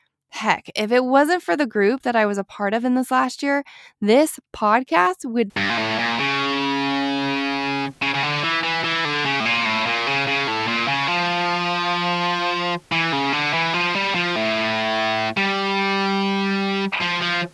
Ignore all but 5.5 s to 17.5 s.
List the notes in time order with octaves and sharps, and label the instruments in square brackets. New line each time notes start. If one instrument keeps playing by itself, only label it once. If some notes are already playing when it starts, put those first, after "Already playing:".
[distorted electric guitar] G2
A#2
A2
A#2
C#3
C#3
C#3
D3
E3
E3
E3
D3
C#3
A2
A#2
A2
A#2
C#3
C#3
A2
A#2
C#3
F3
E3
C#3
D3
E3
F3
G3
F3
A2
G3
F3
F3